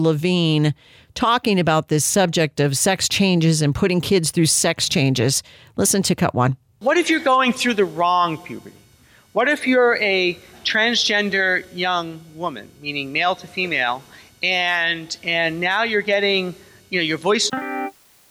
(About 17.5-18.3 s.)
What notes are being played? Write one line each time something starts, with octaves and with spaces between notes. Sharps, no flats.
C4 D4 G4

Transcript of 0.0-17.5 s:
Levine talking about this subject of sex changes and putting kids through sex changes. Listen to cut one. What if you're going through the wrong puberty? What if you're a transgender young woman, meaning male to female, and and now you're getting you know your voice